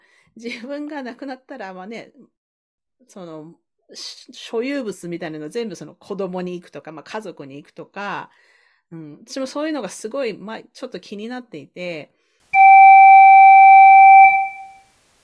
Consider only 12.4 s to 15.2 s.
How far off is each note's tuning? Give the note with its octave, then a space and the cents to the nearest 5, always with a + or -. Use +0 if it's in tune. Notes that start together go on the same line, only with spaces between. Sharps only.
G5 -15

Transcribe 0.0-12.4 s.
自分が亡くなったら、まあね、その、所有物みたいなの全部その子供に行くとか、まあ家族に行くとか、うん、私もそういうのがすごい、まあちょっと気になっていて、